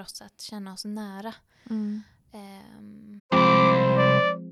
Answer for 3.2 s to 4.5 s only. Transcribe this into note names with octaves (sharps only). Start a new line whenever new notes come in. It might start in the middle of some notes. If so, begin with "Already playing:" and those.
C2 F2 F3 G#3 C4 C5 D6
D5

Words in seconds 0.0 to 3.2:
oss att känna oss nära. Mm. Ehm,